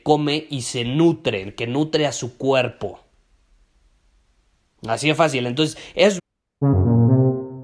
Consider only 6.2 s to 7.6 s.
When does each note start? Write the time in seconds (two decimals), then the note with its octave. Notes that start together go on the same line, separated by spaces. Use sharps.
6.61 C#3
6.73 F#2
6.85 A#2
6.96 A#2
7.08 C3